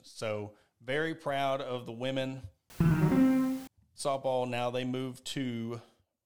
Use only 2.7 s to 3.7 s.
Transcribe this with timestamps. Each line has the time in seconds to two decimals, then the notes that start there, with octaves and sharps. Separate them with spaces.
2.80 E3
2.91 D#3
3.01 F#3
3.11 C4